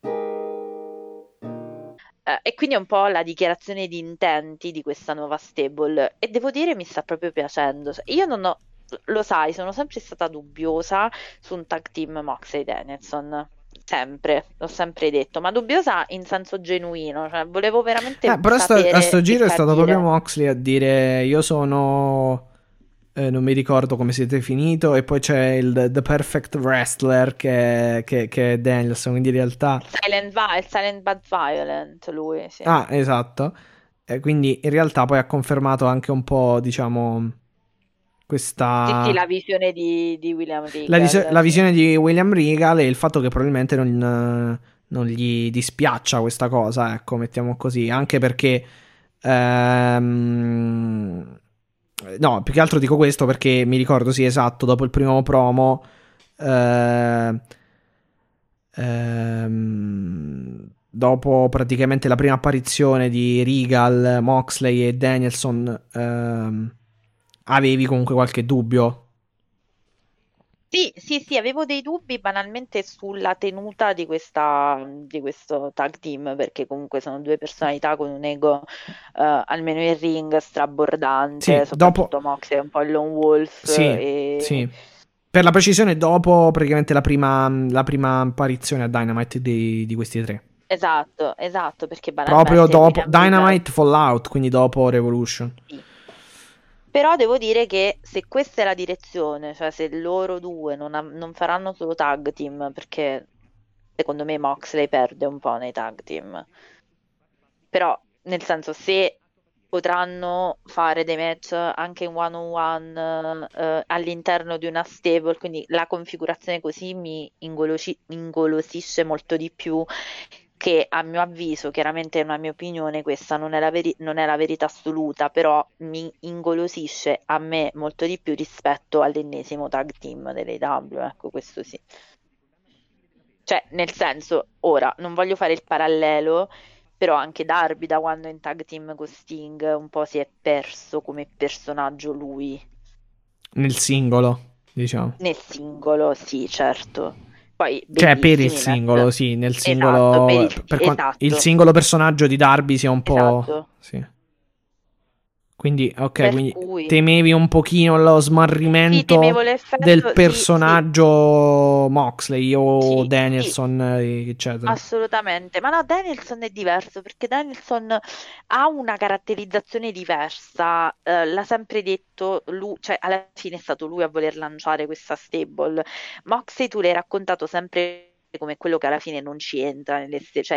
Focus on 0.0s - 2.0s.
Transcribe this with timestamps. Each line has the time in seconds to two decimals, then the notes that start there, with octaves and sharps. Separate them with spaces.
0.03 G#3 D#4 G4 G#4 A#4 B4
1.42 A#2 D3 D#4 G4